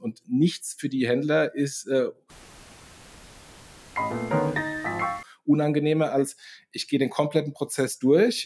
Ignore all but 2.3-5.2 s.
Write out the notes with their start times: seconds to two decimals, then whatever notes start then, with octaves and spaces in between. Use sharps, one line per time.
3.96 A1 D#5 B5 C7
4.10 A#2 A3 B3
4.31 D3 D#3 B3 C#4 A#4 C#5
4.56 D#4 A6 A#6
4.84 G#1 F3 B6
4.99 F5 G5 C#6 E6 C7